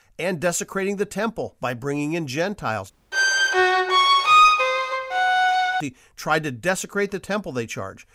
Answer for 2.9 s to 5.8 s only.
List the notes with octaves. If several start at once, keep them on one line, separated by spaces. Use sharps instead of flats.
G6
F#4
C#6
D#6
C5
F#5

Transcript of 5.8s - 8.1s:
He tried to desecrate the temple, they charge.